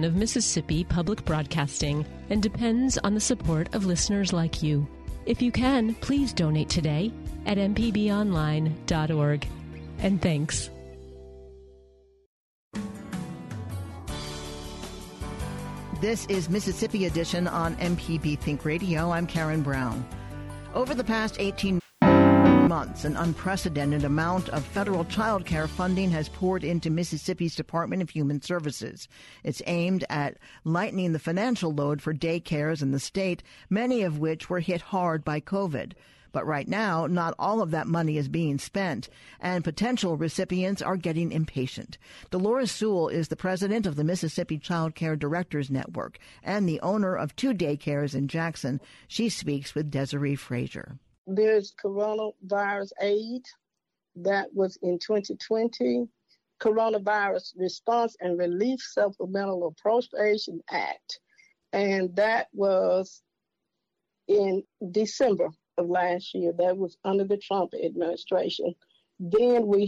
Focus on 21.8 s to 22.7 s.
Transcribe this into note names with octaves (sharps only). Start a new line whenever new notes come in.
G2 E3 G3 C4 C#4
D#3 F#3 B3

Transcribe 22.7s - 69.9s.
months, an unprecedented amount of federal child care funding has poured into Mississippi's Department of Human Services. It's aimed at lightening the financial load for daycares in the state, many of which were hit hard by COVID. But right now, not all of that money is being spent, and potential recipients are getting impatient. Dolores Sewell is the president of the Mississippi Child Care Directors Network and the owner of two daycares in Jackson. She speaks with Desiree Frazier. There's coronavirus aid that was in 2020, coronavirus response and relief supplemental appropriation act, and that was in December of last year. That was under the Trump administration. Then we